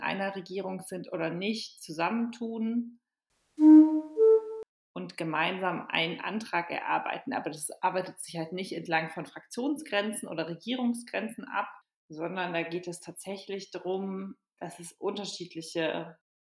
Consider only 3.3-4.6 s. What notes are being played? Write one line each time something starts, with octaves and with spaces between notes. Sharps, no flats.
D#4
A4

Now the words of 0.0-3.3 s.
einer Regierung sind oder nicht, zusammentun